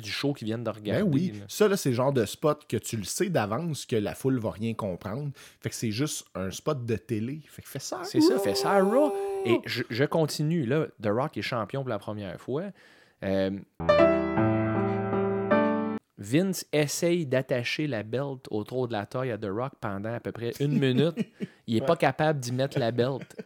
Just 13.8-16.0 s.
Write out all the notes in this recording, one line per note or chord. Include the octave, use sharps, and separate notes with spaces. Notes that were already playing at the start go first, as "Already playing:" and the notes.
Already playing: E2
D5
G3 E4 E5
A2
G3
G3
A3 D4 D5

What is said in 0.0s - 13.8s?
du show qu'ils viennent de regarder. Ben oui, là. ça là, c'est le genre de spot que tu le sais d'avance que la foule va rien comprendre. Fait que c'est juste un spot de télé. Fait que fais ça. C'est ça, fait ça Raw. Et je, je continue, là. The Rock est champion pour la première fois. Euh,